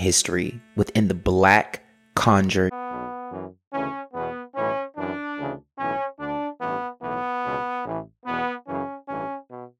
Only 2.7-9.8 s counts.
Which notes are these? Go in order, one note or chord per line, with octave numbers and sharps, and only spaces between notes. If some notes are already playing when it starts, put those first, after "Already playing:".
Already playing: B3
B1 B2
F#2 E3
D2 C#3 E3 C#4
E2 B2 B3
B1 A2 E3 C#4
F#2 E3 D4
D2 C#3 E3
B1 A2 E3 C#4
D2 D3 D4
A1 G2 E3 B3
B1 A2 E3 B3
C#2 B2
A1 A2 E3
E2 B2 B3
F#2 C#3 E3 C#4
A1 G2 E3 C#4
B2